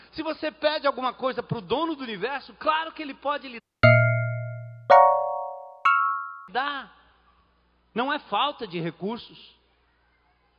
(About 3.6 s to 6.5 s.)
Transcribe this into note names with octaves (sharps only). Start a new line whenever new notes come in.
A#2 D#5 E5 F6 C7 C#7
C#5 D5 F5 F#5 A#5 C#6
C#6 E6 F6